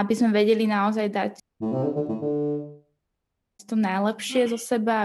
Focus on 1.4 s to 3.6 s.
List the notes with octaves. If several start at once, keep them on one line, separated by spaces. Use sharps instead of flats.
A2
C3
D3
D3
A2
D3